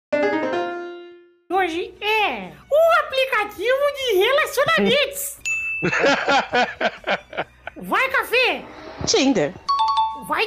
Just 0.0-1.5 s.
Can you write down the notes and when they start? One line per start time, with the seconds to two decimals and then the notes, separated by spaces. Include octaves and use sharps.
0.12 D4
0.23 G#4
0.33 D#4
0.43 C4
0.53 F4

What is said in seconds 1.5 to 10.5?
hoje é o aplicativo de relacionamentos. Vai, Café. Tinder. Vai,